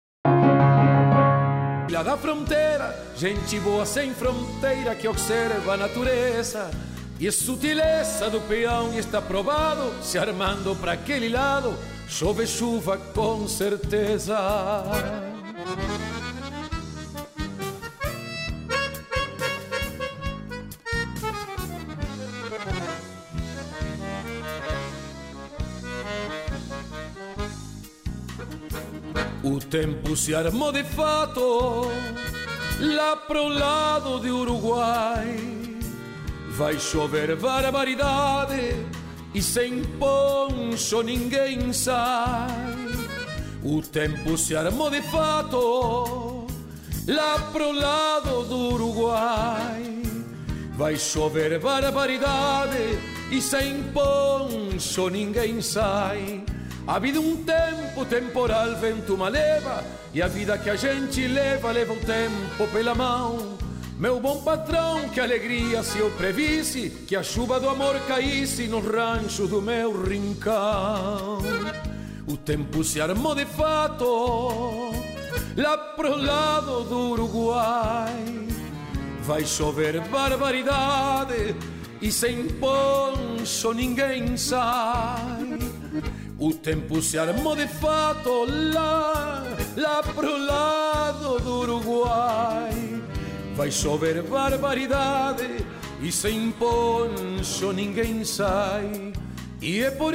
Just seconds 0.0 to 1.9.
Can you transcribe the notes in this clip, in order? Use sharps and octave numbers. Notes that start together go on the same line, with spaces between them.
C#3 F4
G#3 C#4
C#3
G#3 C#4
C#3 G#4
G#3 C#4 C#5